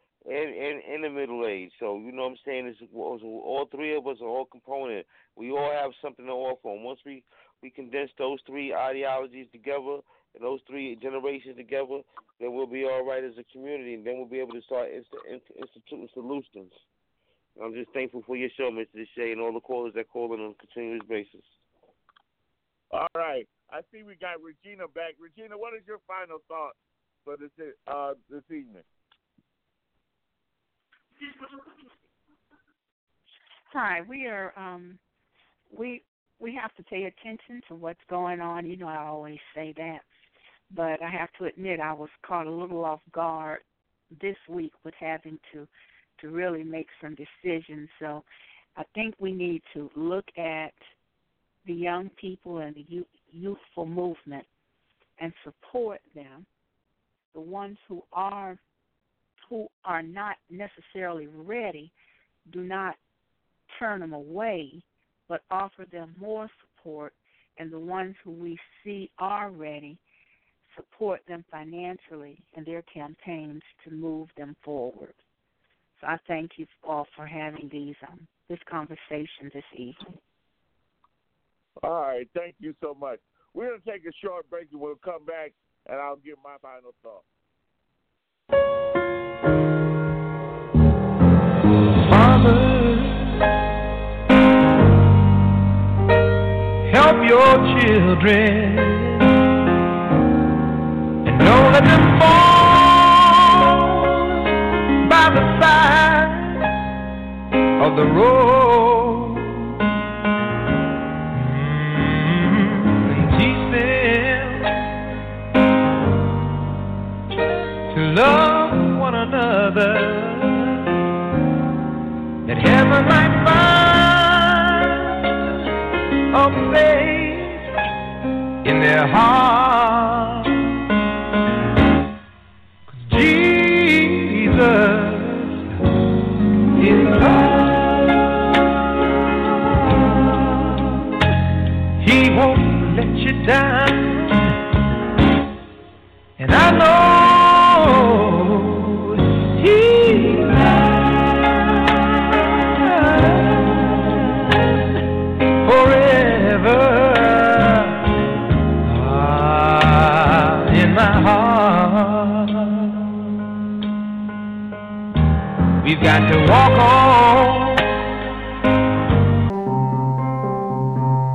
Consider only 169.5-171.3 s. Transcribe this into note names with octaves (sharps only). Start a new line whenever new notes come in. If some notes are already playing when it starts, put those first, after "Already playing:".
Already playing: G3
C3
C3
C4
G3
C3
C3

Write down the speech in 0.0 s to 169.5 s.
and, and the middle age. So you know what I'm saying all three of us are all component. We all have something to offer. And once we we condense those three ideologies together and those three generations together, then we'll be all right as a community, and then we'll be able to start inst- instituting solutions. I'm just thankful for your show, Mr. DeShay, and all the callers that call in on a continuous basis. All right. I see we got Regina back. Regina, what is your final thought for this uh, this evening? Hi, we are um we we have to pay attention to what's going on. You know I always say that. But I have to admit I was caught a little off guard this week with having to to really make some decisions. So I think we need to look at the young people and the youth, youthful movement and support them. The ones who are who are not necessarily ready, do not turn them away, but offer them more support. And the ones who we see are ready, support them financially in their campaigns to move them forward. So I thank you all for having these um, this conversation this evening. All right, thank you so much. We're going to take a short break and we'll come back and I'll give my final thought. Your children and don't let them fall by the side of the road. Mm, And teach them to love one another that heaven might find of faith in their heart. Jesus is love. He won't let you down. Got to walk on,